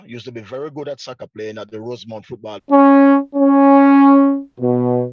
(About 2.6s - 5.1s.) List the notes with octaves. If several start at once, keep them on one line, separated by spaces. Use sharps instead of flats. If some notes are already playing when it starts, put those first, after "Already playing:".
C#4
C#4
B2